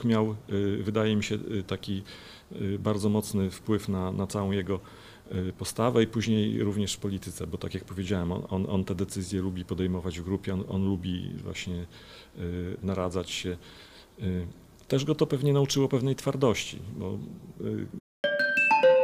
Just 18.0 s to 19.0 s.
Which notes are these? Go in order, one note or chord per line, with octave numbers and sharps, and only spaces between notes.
D5
G6
E7
A5
C5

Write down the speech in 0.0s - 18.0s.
miał, y, wydaje mi się, y, taki y, bardzo mocny wpływ na, na całą jego postawę i później również w polityce, bo tak jak powiedziałem, on, on, on te decyzje lubi podejmować w grupie, on, on lubi właśnie naradzać się. Też go to pewnie nauczyło pewnej twardości, bo